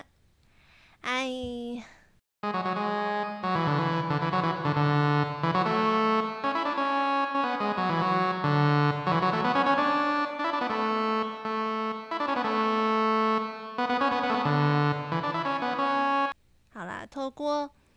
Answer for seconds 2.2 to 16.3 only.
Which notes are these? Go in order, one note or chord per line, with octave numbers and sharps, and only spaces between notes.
G#3
F#3
F#3
G#3
F#3
E3
D3
E3
D3
E3
F#3
E3
D3
D3
E3
F#3
A3
C#4
E4
D4
C#4
C#4
B3
G#3
F#3
E3
F#3
D3
F#3
E3
F#3
A3
B3
C#4
C#4
D4
D4
E4
D4
B3
A3
A3
E4
D4
C#4
B3
A3
B3
B3
C#4
B3
B3
A3
B3
D3
E3
D4
E4
C#4
B3
C#4